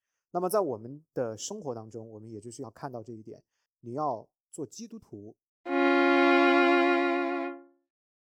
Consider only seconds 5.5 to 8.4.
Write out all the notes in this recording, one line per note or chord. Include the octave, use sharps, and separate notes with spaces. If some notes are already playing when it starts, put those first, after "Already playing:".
C#4 F4